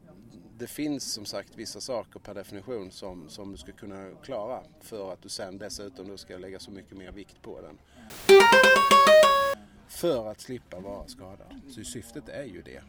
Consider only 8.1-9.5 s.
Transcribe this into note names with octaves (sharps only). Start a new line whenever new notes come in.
G4
A#4
C5
C5
C#5
C#5
D#5
C#5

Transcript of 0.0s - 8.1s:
det finns som sagt vissa saker per definition som, som du ska kunna klara för att du sen dessutom då ska lägga så mycket mer vikt på den.